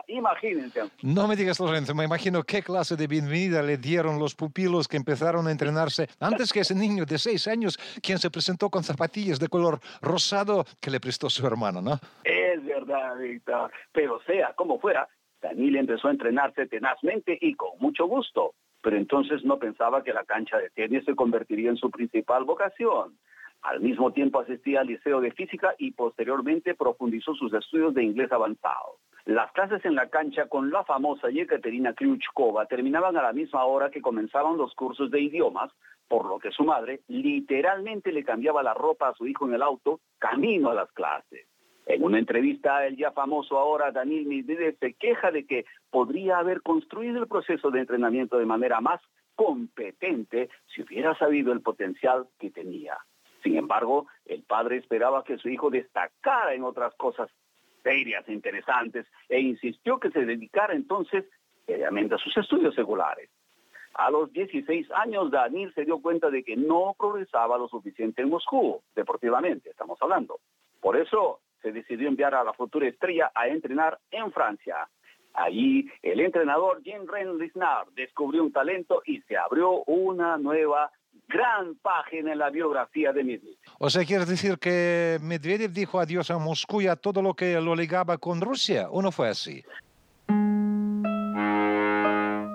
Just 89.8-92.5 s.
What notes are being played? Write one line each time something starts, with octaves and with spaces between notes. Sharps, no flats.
G#3
E5
G#2
D#5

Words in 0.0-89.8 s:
Imagínense. No me digas, Lorenzo, me imagino qué clase de bienvenida le dieron los pupilos que empezaron a entrenarse antes que ese niño de seis años, quien se presentó con zapatillas de color rosado que le prestó su hermano, ¿no? Es Pero sea como fuera, Daniel empezó a entrenarse tenazmente y con mucho gusto pero entonces no pensaba que la cancha de tenis se convertiría en su principal vocación. Al mismo tiempo asistía al Liceo de Física y posteriormente profundizó sus estudios de inglés avanzado. Las clases en la cancha con la famosa Yekaterina Kryuchkova terminaban a la misma hora que comenzaban los cursos de idiomas, por lo que su madre literalmente le cambiaba la ropa a su hijo en el auto camino a las clases. En una entrevista, el ya famoso ahora Daniel Medvedev se queja de que podría haber construido el proceso de entrenamiento de manera más competente si hubiera sabido el potencial que tenía. Sin embargo, el padre esperaba que su hijo destacara en otras cosas serias e interesantes e insistió que se dedicara entonces seriamente a sus estudios seculares. A los 16 años, Daniel se dio cuenta de que no progresaba lo suficiente en Moscú, deportivamente estamos hablando. Por eso se decidió enviar a la futura estrella a entrenar en Francia. Allí el entrenador Jean-Ren Lisnard descubrió un talento y se abrió una nueva gran página en la biografía de Medvedev. O sea, ¿quieres decir que Medvedev dijo adiós a Moscú y a todo lo que lo ligaba con Rusia? ¿O no fue así?